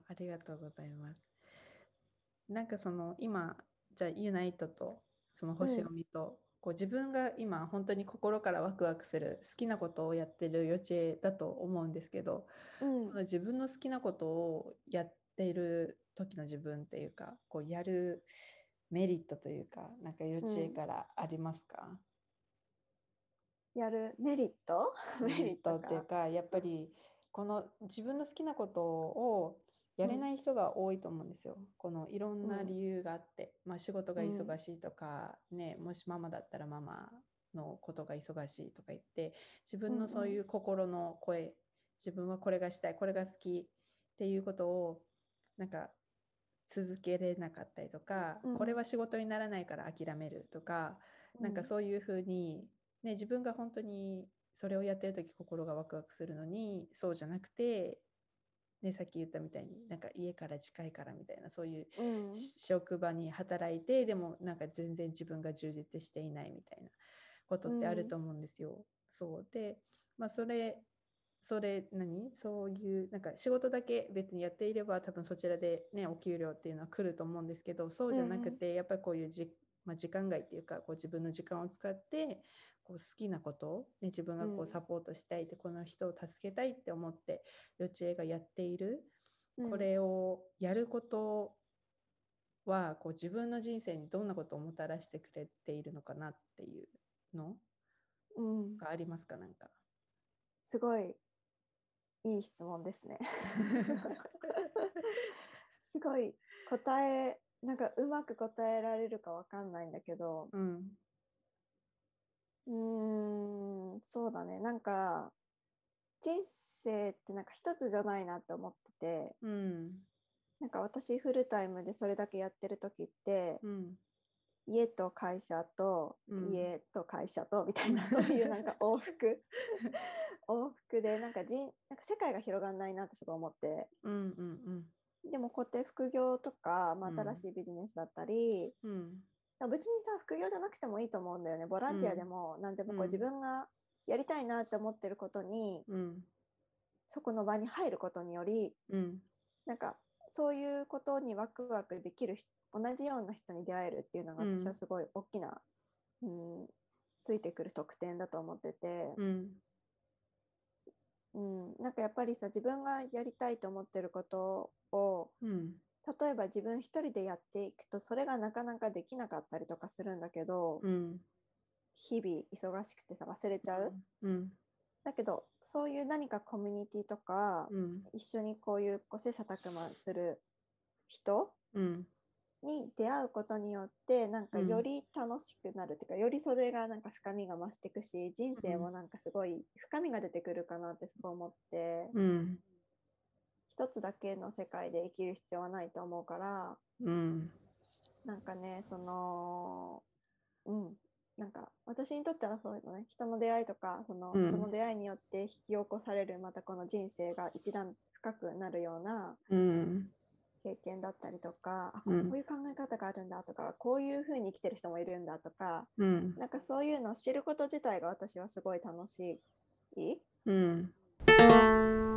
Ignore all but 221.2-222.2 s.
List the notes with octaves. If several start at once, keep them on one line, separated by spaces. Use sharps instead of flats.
A4
A#3
A3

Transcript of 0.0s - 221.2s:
ありがとうございます。なんかその今、じゃあユナイトとその星読みと、こう自分が今本当に心からワクワクする好きなことをやってる幼稚園だと思うんですけど、うん。自分の好きなことをやっている時の自分っていうか、こうやるメリットというか、なんか幼稚園からありますか、やるメリット？メリットっていうか。かやっぱりこの自分の好きなことをやれない人が多いと思うんですよ。このいろんな理由があって、まあ仕事が忙しいとか、ねもしママだったらママのことが忙しいとか言って自分のそういう心の声、自分はこれがしたいこれが好きっていうことをなんか続けれなかったりとか、うん。これは仕事にならないから諦めるとか、なんかうそういうふうに、ね、自分が本当にそれをやってる時心がワクワクするのにそうじゃなくて、ね、さっき言ったみたいになんか家から近いからみたいなそういう職場に働いてでもなんか全然自分が充実していないみたいなことってあると思うんですよ。そう。で、まあ、それそれ何？そういうなんか仕事だけ別にやっていれば多分そちらでねお給料っていうのは来ると思うんですけどそうじゃなくて、やっぱりこういうじ、まあ、時間外っていうかこう自分の時間を使ってこう好きなこと、ね、自分がこううんサポートしたいって、この人を助けたいって思って幼稚園がやっている、うんこれをやることはこう自分の人生にどんなことをもたらしてくれているのかなっていうのうん、がありますかなんか。すごいいい質問ですね。すごい答えなんかうまく答えられるかわかんないんだけど。うんうーんそうだね。なんか人生ってなんか一つじゃないなって思ってて。うん。なんか私フルタイムでそれだけやってる時ってうん。家と会社とうん。家と会社とみたいな、 そういうなんか往復。往復でなんか人なんか世界が広がんないなってすごい思って。うんうんでも固定副業とか、まあ、うん。新しいビジネスだったり、うん。別にさ副業じゃなくてもいいと思うんだよね。ボランティアでも何でもこう、うん。自分がやりたいなって思ってることにうん。そこの場に入ることによりうん。なんかそういうことにワクワクできる人同じような人に出会えるっていうのがうん私はすごい大きな、うんついてくる特典だと思ってて、うん。うん、なんかやっぱりさ自分がやりたいと思ってることをうん。例えば自分一人でやっていくとそれがなかなかできなかったりとかするんだけど、うん。日々忙しくてさ忘れちゃう、うん。だけどそういう何かコミュニティとか、うん。一緒にこういうこう切磋琢磨する人うん。に出会うことによってなんかうん。より楽しくなるっていうか、よりそれがなんか深みが増していくし人生もなんかすごい深みが出てくるかなってすごい思って、うん一つだけの世界で生きる必要はないと思うからうんなんかねそのうんなんか私にとってはそういうのね人の出会いとかそのうん。人の出会いによって引き起こされるまたこの人生が一段深くなるようなうん。経験だったりとか、あこうん。ういう考え方があるんだとかこういうふうに生きてる人もいるんだとかうん。なんかそういうのを知ること自体が私はすごい楽しい。うん。